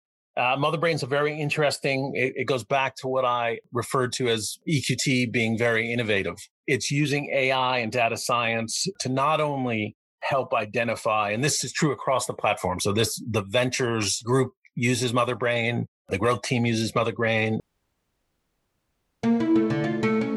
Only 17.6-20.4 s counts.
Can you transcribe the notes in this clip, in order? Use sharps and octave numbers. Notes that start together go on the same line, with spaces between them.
A#3
E4
A3
D3
F4
A3
C#4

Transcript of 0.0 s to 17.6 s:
Uh, Motherbrain's a very interesting. It, it, goes back to what I referred to as EQT being very innovative. It's using AI and data science to not only help identify, and this is true across the platform. So this, the ventures group uses Motherbrain. The growth team uses Motherbrain.